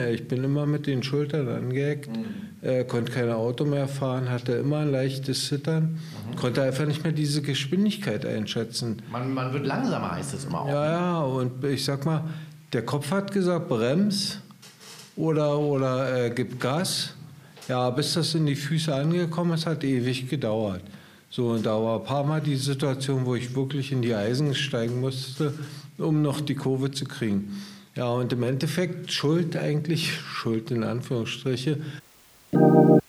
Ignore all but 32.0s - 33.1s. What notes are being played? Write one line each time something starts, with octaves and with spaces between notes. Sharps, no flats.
D3 F3 A#3 D#4 G4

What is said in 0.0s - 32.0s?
Äh, ich bin immer mit den Schultern angeeckt, mhm. Äh, konnte kein Auto mehr fahren, hatte immer ein leichtes Zittern, mhm. konnte einfach nicht mehr diese Geschwindigkeit einschätzen. Man, man wird langsamer, heißt es immer auch. Ja, ja, und ich sag mal, der Kopf hat gesagt, brems oder, oder äh, gib Gas. Ja, bis das in die Füße angekommen ist, hat ewig gedauert. So, und da war ein paar Mal die Situation, wo ich wirklich in die Eisen steigen musste, um noch die Kurve zu kriegen. Ja, und im Endeffekt Schuld eigentlich, Schuld in Anführungsstriche,